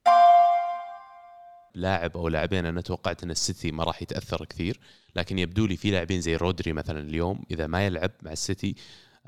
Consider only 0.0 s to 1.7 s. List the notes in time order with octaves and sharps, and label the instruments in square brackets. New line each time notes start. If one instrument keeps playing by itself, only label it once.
[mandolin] F5 G5 C6 D6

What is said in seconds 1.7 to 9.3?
لاعب أو لاعبين. أنا توقعت إن السيتي ما راح يتأثر كثير لكن يبدو لي في لاعبين زي رودري مثلا اليوم إذا ما يلعب مع السيتي